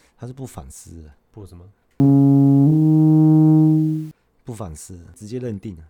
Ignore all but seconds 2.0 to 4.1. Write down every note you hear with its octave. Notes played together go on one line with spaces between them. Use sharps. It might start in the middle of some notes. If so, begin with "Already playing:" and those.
Already playing: C#3
D#3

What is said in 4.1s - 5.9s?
不反思，直接认定。